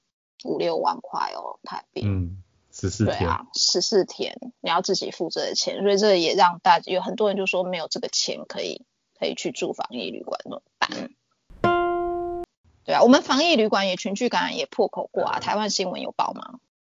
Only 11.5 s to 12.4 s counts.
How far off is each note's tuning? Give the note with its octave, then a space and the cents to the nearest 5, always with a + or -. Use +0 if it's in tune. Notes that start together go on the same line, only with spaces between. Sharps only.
F4 +0 F5 +0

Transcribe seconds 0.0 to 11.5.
五六万块哦台币。嗯，十四天。对啊，十四天你要自己付这个钱，所以这也让大有很多人就说没有这个钱可以可以去住防疫旅馆怎么办？